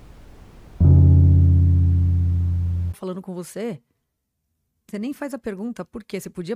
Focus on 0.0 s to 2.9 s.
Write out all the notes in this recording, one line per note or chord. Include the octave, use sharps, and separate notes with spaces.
F2 C#3